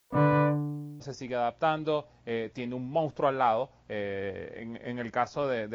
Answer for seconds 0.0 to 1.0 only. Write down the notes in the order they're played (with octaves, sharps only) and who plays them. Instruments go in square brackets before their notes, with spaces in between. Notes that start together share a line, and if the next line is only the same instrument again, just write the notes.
[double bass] D3 [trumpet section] B4 D5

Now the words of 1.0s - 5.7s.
se sigue adaptando, tiene un monstruo al lado, en, el caso de,